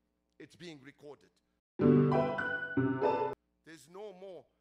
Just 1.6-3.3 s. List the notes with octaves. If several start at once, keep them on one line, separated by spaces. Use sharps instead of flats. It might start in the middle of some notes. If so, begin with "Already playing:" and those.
B2 D3 G3
B4 E5 G5 B5
F#6
C3
G#4 A4 B4 D5 A5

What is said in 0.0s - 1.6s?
it's being recorded.